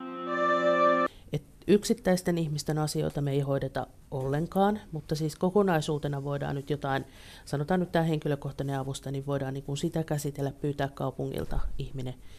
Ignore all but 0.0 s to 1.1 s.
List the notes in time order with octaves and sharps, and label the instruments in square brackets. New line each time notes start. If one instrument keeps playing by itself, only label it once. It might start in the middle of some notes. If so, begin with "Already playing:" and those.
Already playing: [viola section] F3 C4
D5